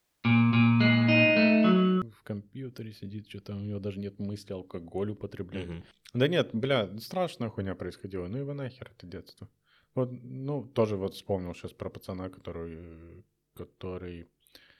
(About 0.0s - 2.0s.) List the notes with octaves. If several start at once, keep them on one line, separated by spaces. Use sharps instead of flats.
A#2
A#2
G#3
D#4
A3
F#3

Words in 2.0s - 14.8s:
в компьютере сидит, что-то у него даже нет мысли алкоголь употреблять. Да нет, бля, страшная хуйня происходила. Ну его нахер это детство. Вот, ну, тоже вот вспомнил сейчас про пацана, который, э, который,